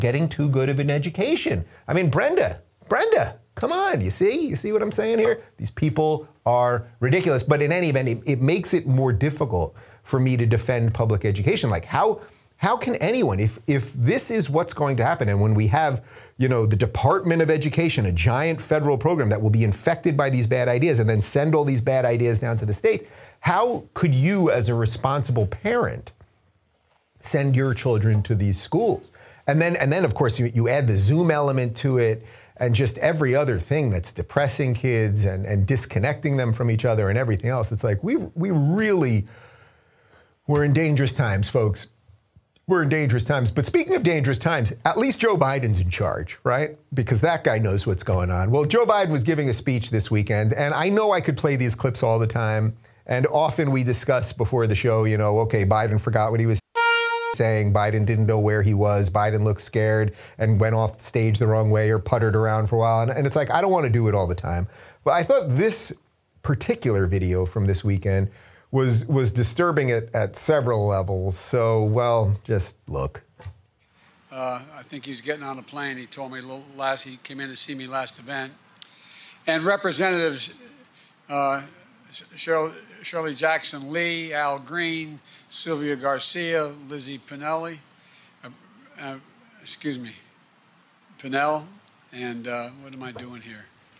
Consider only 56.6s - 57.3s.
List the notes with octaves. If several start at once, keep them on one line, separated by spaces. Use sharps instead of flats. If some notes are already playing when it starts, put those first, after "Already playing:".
A#4